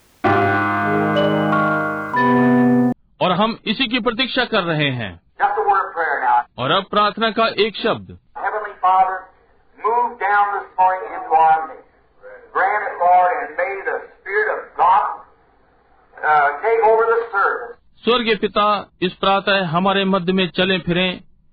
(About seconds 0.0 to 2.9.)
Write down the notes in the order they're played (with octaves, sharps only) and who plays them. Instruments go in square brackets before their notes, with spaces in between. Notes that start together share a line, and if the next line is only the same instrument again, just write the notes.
[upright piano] G#2 F4 G4
[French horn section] D#3 G#3
[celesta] D5 F#7
C#6 F6
[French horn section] C3 B3 [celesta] B5 A6